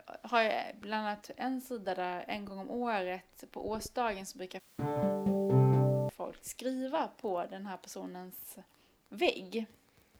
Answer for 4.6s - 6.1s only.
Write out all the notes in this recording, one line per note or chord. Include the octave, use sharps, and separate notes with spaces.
D3 D4
G3
G3
C3 A4
D4